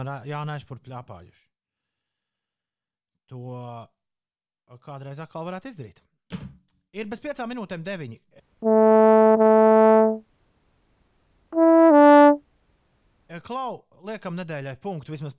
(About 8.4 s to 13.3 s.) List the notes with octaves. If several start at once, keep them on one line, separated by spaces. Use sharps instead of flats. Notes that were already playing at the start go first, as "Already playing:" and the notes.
A3
A3
E4
D4